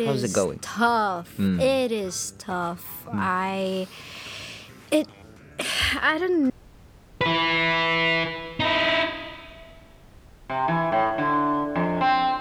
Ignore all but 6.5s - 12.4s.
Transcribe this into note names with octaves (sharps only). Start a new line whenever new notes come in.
E4 B4
D#4 E4
C3
E3
A2
D3
F2
C4